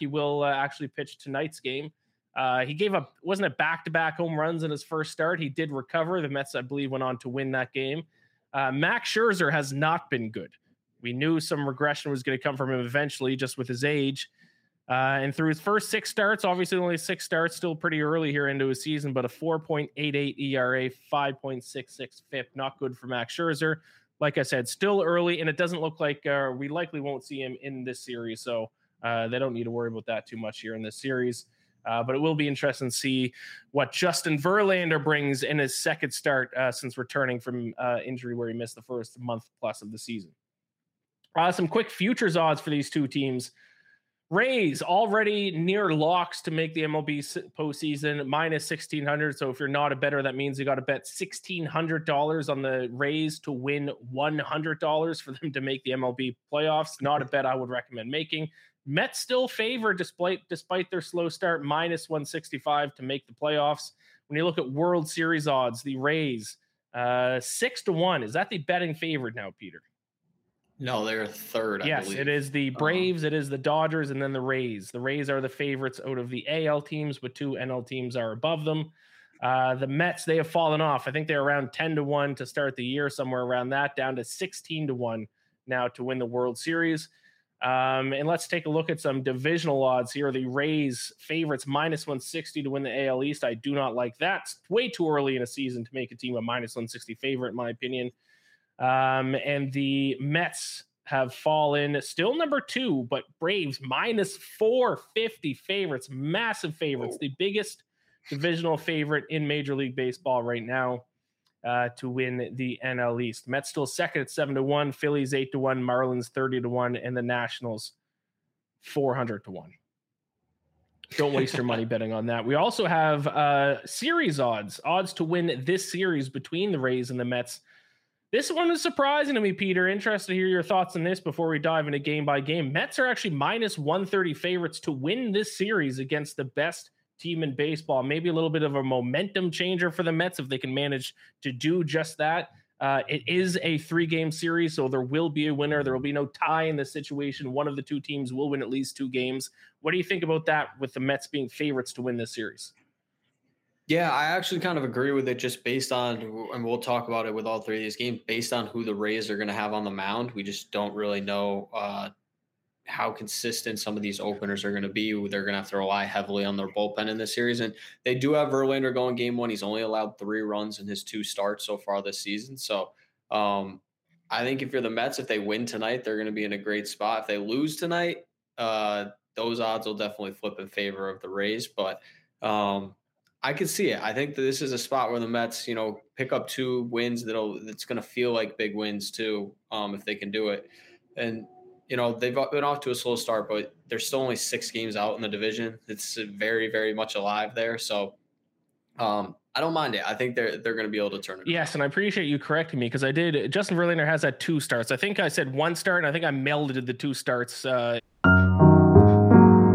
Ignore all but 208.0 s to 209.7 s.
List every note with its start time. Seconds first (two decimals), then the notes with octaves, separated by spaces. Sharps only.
208.24 F#2 F6
208.59 D#3 F#3
208.95 G#2
209.31 F#3 A#3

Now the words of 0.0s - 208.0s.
He will uh, actually pitch tonight's game. Uh, he gave up, wasn't it back to back home runs in his first start? He did recover. The Mets, I believe, went on to win that game. Uh, Max Scherzer has not been good. We knew some regression was going to come from him eventually, just with his age. Uh, and through his first six starts, obviously only six starts, still pretty early here into his season, but a 4.88 ERA, 5.66 FIP, not good for Max Scherzer. Like I said, still early, and it doesn't look like uh, we likely won't see him in this series, so uh, they don't need to worry about that too much here in this series. Uh, but it will be interesting to see what Justin Verlander brings in his second start uh, since returning from uh, injury where he missed the first month plus of the season. some quick futures odds for these two teams. Rays already near locks to make the MLB postseason minus 1600. So if you're not a better, that means you got to bet $1,600 on the Rays to win $100 for them to make the MLB playoffs. Not a bet I would recommend making. Mets still favor despite despite their slow start, minus 165 to make the playoffs. When you look at World Series odds, the Rays, uh, six to one. Is that the betting favorite now, Peter? No, they're third. yes, it is the uh-huh. Braves, it is the Dodgers, and then the Rays. The Rays are the favorites out of the AL teams, but two NL teams are above them. Uh, the Mets, they have fallen off. I think they're around 10 to 1 to start the year, somewhere around that, down to 16 to 1 now to win the World Series. Um, and let's take a look at some divisional odds here. The Rays favorites minus 160 to win the AL East. I do not like that. It's way too early in a season to make a team a minus 160 favorite, in my opinion. Um, and the Mets have fallen still number two, but Braves minus 450 favorites, massive favorites, the biggest divisional favorite in Major League Baseball right now uh, to win the NL East. Mets still second at seven to one, Phillies eight to one, Marlins 30 to one, and the Nationals 400 to one. Don't waste your money betting on that. We also have uh, series odds, odds to win this series between the Rays and the Mets this one is surprising to me, Peter. Interested to hear your thoughts on this before we dive into game by game. Mets are actually minus 130 favorites to win this series against the best team in baseball. Maybe a little bit of a momentum changer for the Mets if they can manage to do just that. Uh, it is a three game series, so there will be a winner. There will be no tie in this situation. One of the two teams will win at least two games. What do you think about that with the Mets being favorites to win this series? Yeah, I actually kind of agree with it just based on, and we'll talk about it with all three of these games, based on who the Rays are going to have on the mound. We just don't really know uh, how consistent some of these openers are going to be. They're going to have to rely heavily on their bullpen in this series. And they do have Verlander going game one. He's only allowed three runs in his two starts so far this season. So um, I think if you're the Mets, if they win tonight, they're going to be in a great spot. If they lose tonight, uh, those odds will definitely flip in favor of the Rays. But um, I could see it. I think that this is a spot where the Mets, you know, pick up two wins that'll that's going to feel like big wins too, um, if they can do it. And you know, they've been off to a slow start, but there's still only six games out in the division. It's very, very much alive there. So um, I don't mind it. I think they're they're going to be able to turn it. Yes, and I appreciate you correcting me because I did. Justin Verlander has had two starts. I think I said one start, and I think I melded the two starts uh,